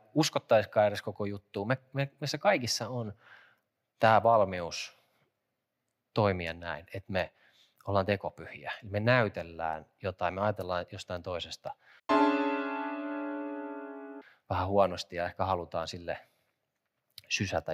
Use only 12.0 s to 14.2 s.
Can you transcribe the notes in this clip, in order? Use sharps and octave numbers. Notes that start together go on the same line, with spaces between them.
C#4 D4 G#4 E5 A5 C6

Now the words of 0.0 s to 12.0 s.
uskottaisikaan edes koko juttu. Me, me, meissä kaikissa on tämä valmius toimia näin, että me ollaan tekopyhiä. Me näytellään jotain, me ajatellaan jostain toisesta